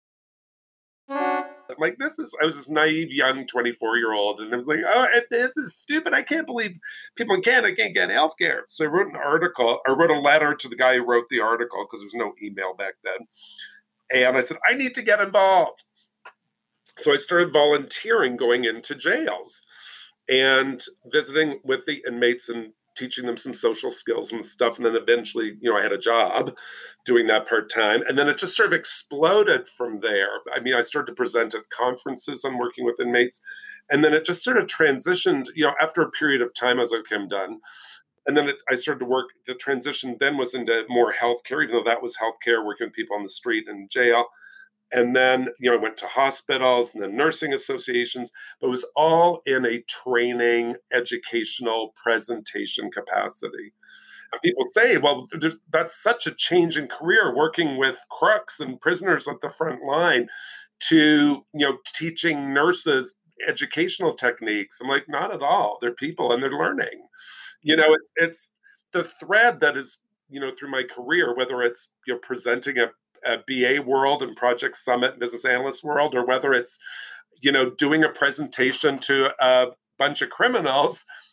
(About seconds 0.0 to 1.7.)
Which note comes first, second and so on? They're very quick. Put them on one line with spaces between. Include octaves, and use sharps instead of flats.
C#4 D4 F#4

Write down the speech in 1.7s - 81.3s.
I'm like, this is, I was this naive young 24 year old, and I was like, oh, this is stupid. I can't believe people in Canada can't get healthcare. So I wrote an article, I wrote a letter to the guy who wrote the article because there's no email back then. And I said, I need to get involved. So I started volunteering going into jails and visiting with the inmates and teaching them some social skills and stuff. And then eventually, you know, I had a job doing that part time. And then it just sort of exploded from there. I mean, I started to present at conferences on working with inmates. And then it just sort of transitioned, you know, after a period of time, I was like, okay, I'm done. And then it, I started to work. The transition then was into more healthcare, even though that was healthcare, working with people on the street and jail and then you know i went to hospitals and then nursing associations but it was all in a training educational presentation capacity. And people say well that's such a change in career working with crooks and prisoners at the front line to you know teaching nurses educational techniques. I'm like not at all. They're people and they're learning. You know it's it's the thread that is you know through my career whether it's you know presenting a uh, BA world and Project Summit business analyst world, or whether it's you know doing a presentation to a bunch of criminals,